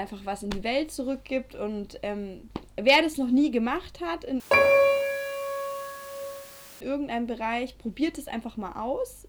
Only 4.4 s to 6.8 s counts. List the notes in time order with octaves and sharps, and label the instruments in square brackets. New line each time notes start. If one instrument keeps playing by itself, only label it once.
[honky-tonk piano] C#5 D7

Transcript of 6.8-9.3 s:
irgendeinem Bereich, probiert es einfach mal aus.